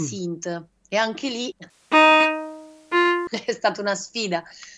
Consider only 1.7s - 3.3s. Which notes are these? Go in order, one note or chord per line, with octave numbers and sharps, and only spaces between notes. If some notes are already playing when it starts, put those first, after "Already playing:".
D#4
F4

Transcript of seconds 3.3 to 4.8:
è stata una sfida